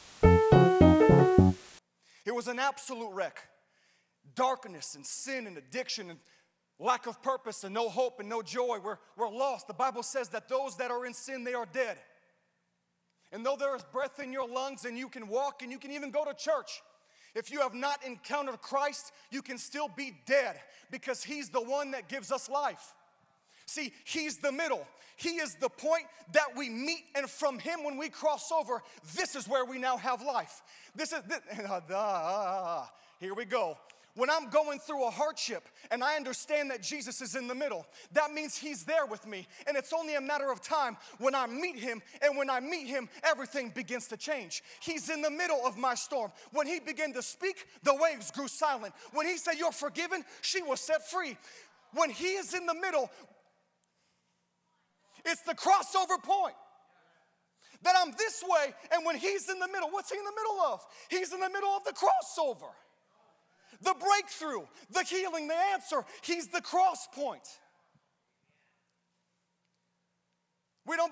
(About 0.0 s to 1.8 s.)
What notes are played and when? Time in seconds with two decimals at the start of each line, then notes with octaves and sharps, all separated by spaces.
0.23 F2 A4
0.52 C#3 F3 F#4
0.80 F2 D#4
1.00 A4
1.09 C#3 F3
1.19 F#4
1.38 F#2